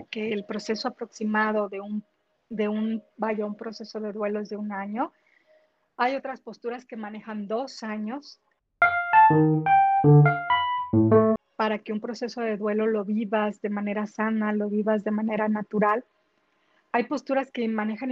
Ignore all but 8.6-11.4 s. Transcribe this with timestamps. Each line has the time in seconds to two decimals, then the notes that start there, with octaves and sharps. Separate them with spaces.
8.82 F5
9.13 A5
9.30 D#3
9.66 G5
10.04 D3
10.26 F5
10.50 B5
10.93 A2
11.12 A3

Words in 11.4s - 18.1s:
para que un proceso de duelo lo vivas de manera sana, lo vivas de manera natural. Hay posturas que manejan